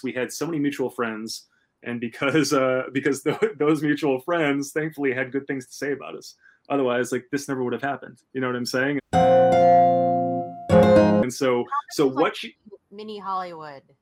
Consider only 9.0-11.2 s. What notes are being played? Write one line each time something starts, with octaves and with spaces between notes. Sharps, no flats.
A#2 F3 C4 F#5
F5
G#2 F3 G#3 C4 C#5
C5
D#4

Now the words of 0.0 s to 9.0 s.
we had so many mutual friends and because uh, because th- those mutual friends thankfully had good things to say about us. Otherwise, like this never would have happened. You know what I'm saying?